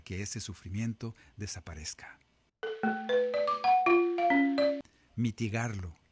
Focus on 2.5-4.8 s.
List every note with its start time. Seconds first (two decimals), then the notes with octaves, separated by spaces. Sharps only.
2.63 A4
2.83 A3
3.09 B4
3.34 D5
3.48 D6
3.64 F#5
3.86 F4
4.18 F5
4.30 C#4
4.58 D5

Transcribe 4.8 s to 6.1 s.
mitigarlo